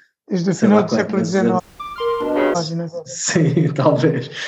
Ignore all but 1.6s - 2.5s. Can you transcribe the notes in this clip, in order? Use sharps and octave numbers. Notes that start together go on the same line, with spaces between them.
D6
A#4 C6 F6
B2 D4
G2 C#3